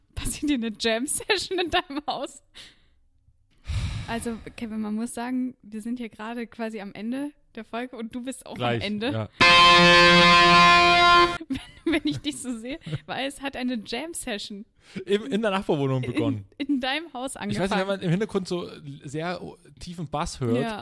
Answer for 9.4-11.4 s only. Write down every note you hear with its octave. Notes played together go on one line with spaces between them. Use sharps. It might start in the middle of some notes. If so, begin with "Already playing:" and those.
F4 C5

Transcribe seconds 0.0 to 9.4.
passiert dir eine Jam-Session in deinem Haus? Also, Kevin, man muss sagen, wir sind hier gerade quasi am Ende der Folge und du bist auch Gleich, am Ende, ja.